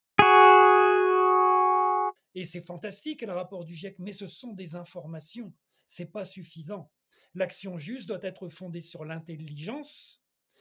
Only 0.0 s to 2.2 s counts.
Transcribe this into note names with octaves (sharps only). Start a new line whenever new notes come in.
F#4 G#4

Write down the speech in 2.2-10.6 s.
et c'est fantastique le rapport du GIEC, mais ce sont des informations, c'est pas suffisant. L'action juste doit être fondée sur l'intelligence,